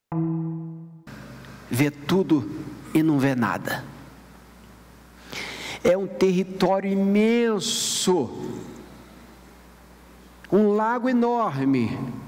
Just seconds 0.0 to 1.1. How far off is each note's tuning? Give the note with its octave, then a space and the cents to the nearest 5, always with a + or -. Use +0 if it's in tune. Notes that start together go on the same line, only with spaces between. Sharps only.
E3 -20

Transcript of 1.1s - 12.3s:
vê tudo e não vê nada é um território imenso, um lago enorme,